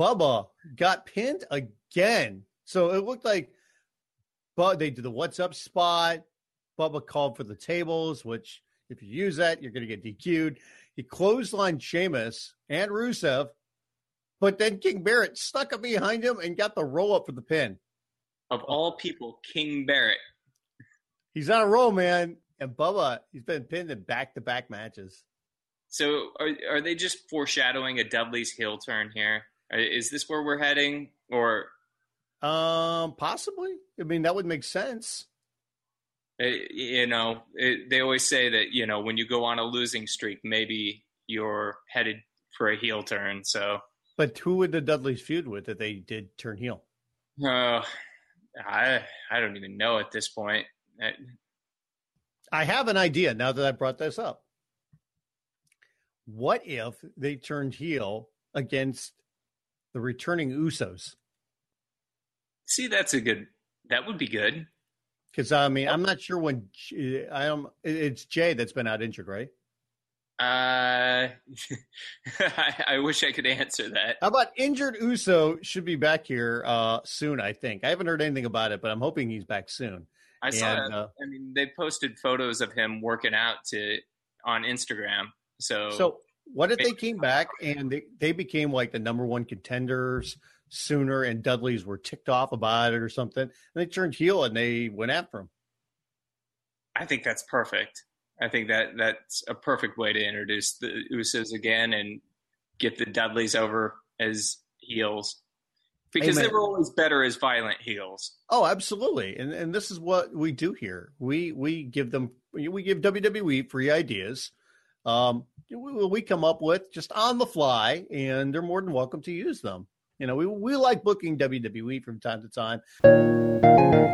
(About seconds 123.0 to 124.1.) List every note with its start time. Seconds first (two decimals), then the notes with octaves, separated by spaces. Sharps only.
123.04 A#2 D#3 C#5
123.63 A#2 D#3 F5
123.77 C#3 F3 G#5
123.92 A#2 D#3 F5